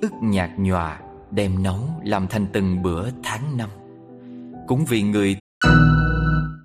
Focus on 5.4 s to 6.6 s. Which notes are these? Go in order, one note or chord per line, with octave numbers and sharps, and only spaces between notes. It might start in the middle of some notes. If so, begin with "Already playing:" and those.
A#1 D#3 B3 E6 F#6